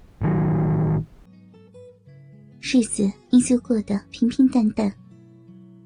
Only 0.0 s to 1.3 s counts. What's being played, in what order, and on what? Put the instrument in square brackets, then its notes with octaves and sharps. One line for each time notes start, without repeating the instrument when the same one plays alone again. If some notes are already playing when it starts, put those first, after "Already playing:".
[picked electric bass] A1 D#3 F#3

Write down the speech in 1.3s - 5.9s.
日子依旧过得平平淡淡。